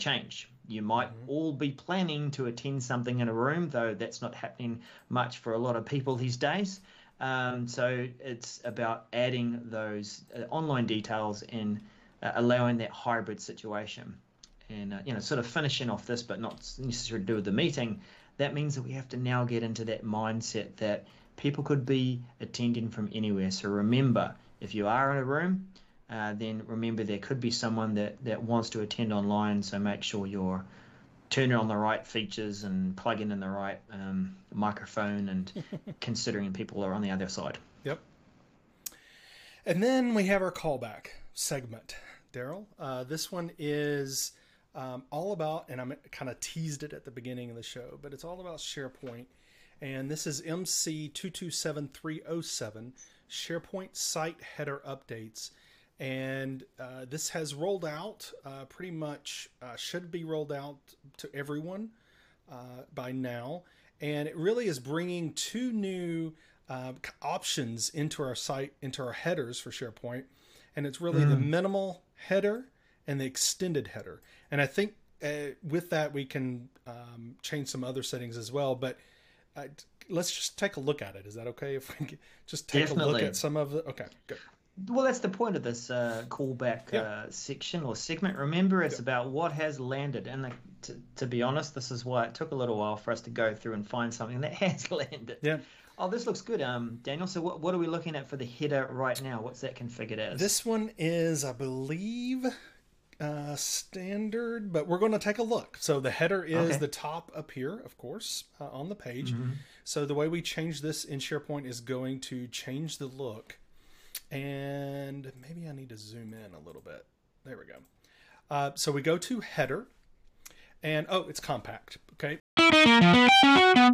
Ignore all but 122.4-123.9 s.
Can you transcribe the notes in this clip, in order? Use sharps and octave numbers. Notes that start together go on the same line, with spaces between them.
E4
D#4
A#3
F3
B3
G5
C#4
F#4
B3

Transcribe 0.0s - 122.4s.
change. You might mm-hmm. all be planning to attend something in a room, though that's not happening much for a lot of people these days. Um, so it's about adding those uh, online details and uh, allowing that hybrid situation. And uh, you know, sort of finishing off this, but not necessarily to do with the meeting. That means that we have to now get into that mindset that people could be attending from anywhere. So remember, if you are in a room, uh, then remember there could be someone that, that wants to attend online. So make sure you're turning on the right features and plugging in the right um, microphone and considering people are on the other side. Yep. And then we have our callback segment, Daryl. Uh, this one is um, all about, and I'm kind of teased it at the beginning of the show, but it's all about SharePoint. And this is MC227307 SharePoint site header updates. And uh, this has rolled out uh, pretty much, uh, should be rolled out to everyone uh, by now. And it really is bringing two new uh, options into our site, into our headers for SharePoint. And it's really mm. the minimal header and the extended header. And I think uh, with that we can um, change some other settings as well. But uh, let's just take a look at it. Is that okay? If we just take Definitely. a look at some of the okay, good. Well, that's the point of this uh, callback yep. uh, section or segment. Remember, it's yep. about what has landed. And the, to, to, be honest, this is why it took a little while for us to go through and find something that has landed. Yeah. Oh, this looks good, um, Daniel. So, what, what are we looking at for the header right now? What's that configured as? This one is, I believe, uh, standard, but we're going to take a look. So the header is okay. the top up here, of course, uh, on the page. Mm-hmm. So the way we change this in SharePoint is going to change the look. And maybe I need to zoom in a little bit. There we go. Uh, so we go to header. And oh, it's compact. Okay,